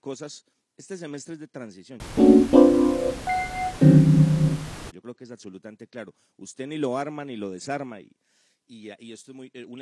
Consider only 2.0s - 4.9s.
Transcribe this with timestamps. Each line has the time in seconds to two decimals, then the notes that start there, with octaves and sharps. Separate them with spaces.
2.17 A3 A#3 C#4 D4 F#4
2.53 C4 D4 F4 B4 C5 D5
3.27 F#5 C7
3.81 D3 D#3 F#3 C4 C#4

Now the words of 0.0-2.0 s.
cosas. Este semestre es de transición,